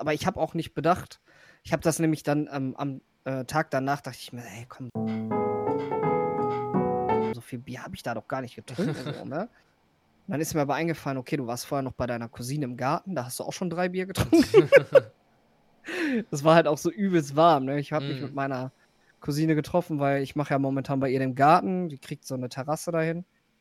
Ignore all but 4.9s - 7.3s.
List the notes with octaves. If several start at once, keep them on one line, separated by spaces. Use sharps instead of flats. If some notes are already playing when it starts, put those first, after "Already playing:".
A2
G#3 B3 G#4
C#3 A4
A4
E3 B3 G#4
B2 G#4
F#3 B3 F#4
A2 A4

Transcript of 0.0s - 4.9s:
Aber ich habe auch nicht bedacht. Ich habe das nämlich dann ähm, am äh, Tag danach, dachte ich mir, ey, komm,